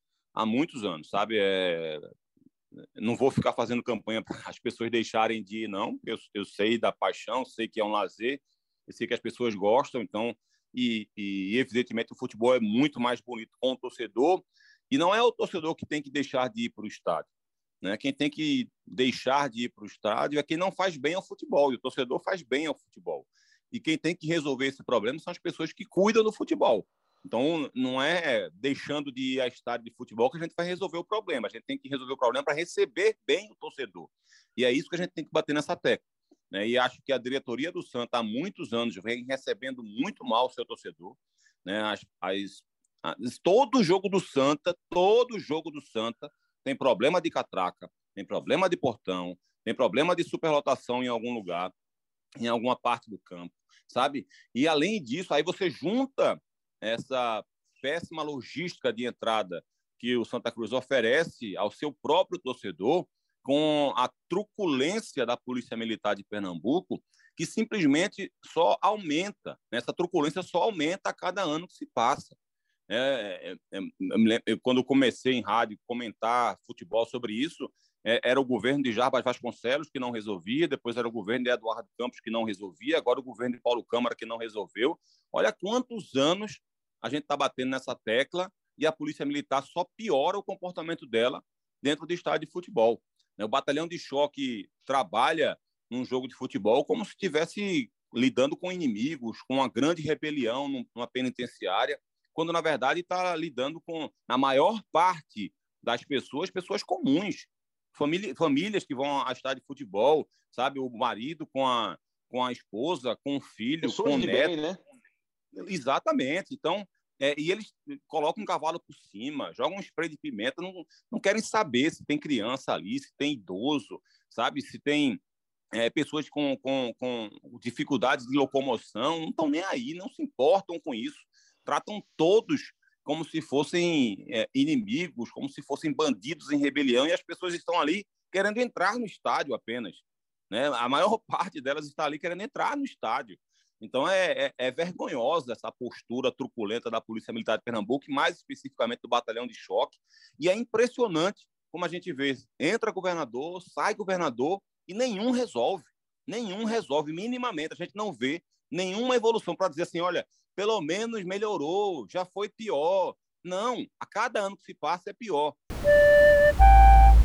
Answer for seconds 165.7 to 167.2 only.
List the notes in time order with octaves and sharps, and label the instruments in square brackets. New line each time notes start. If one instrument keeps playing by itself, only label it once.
[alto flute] D5
[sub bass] A1 [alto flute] G5